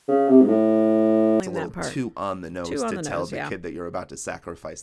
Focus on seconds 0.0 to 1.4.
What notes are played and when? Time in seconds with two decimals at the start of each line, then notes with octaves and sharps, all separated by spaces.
0.08 C#3
0.28 C3
0.42 G#2
0.48 A2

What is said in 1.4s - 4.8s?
it's a little that part. too on the nose Too on to the tell nose, the yeah. kid that you're about to sacrifice